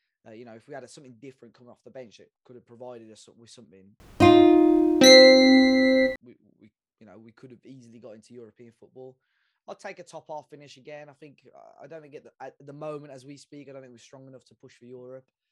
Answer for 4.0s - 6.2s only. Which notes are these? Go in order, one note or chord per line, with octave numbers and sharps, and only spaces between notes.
D#4 F4
C4 B6 C7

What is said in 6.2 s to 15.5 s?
We, we, you know, we could have easily got into European football. I'll take a top half finish again. I think I don't think at the, at the moment as we speak, I don't think we're strong enough to push for Europe.